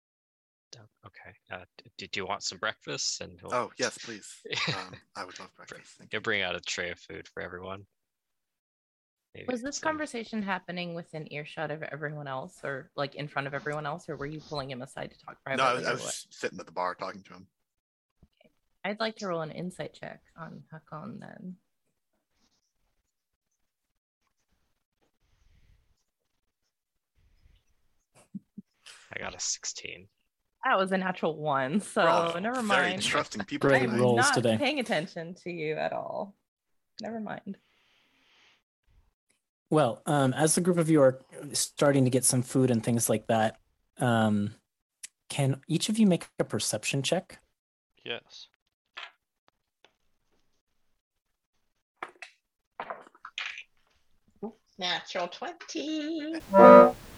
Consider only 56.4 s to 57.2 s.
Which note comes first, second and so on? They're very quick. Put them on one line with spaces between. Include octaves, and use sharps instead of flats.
G3 A#2 B3 F3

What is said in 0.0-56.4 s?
Okay. Uh, did you want some breakfast? And we'll, Oh yes, please. Um, I would love breakfast. Thank you. he'll bring out a tray of food for everyone. Maybe Was this some- conversation happening within earshot of everyone else, or like in front of everyone else, or were you pulling him aside to talk No, I privately? was, I was sitting at the bar talking to him. Okay. I'd like to roll an insight check on Hakan then. I got a 16. That was a natural one, so Oh, never Very mind. trusting people. Great I'm rolls not today. paying attention to you at all. Never mind. Well, um, as the group of you are starting to get some food and things like that, um, can each of you make a perception check? Yes. Natural 20.